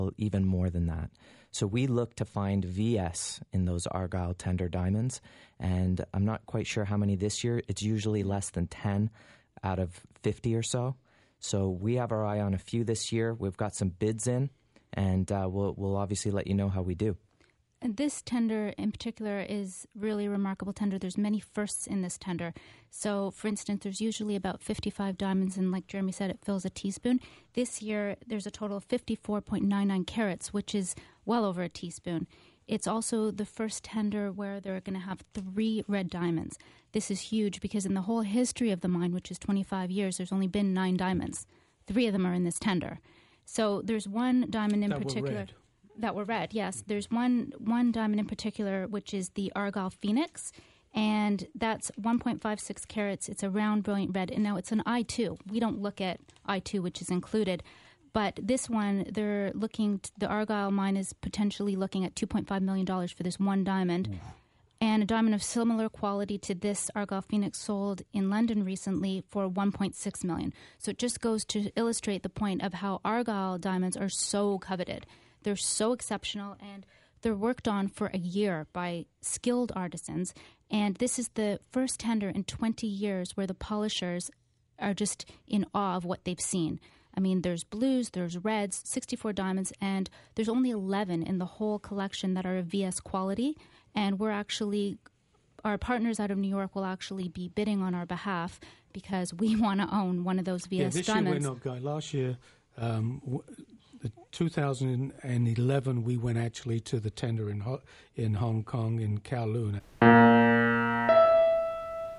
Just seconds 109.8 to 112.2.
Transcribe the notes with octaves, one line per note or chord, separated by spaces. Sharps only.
A#2
E5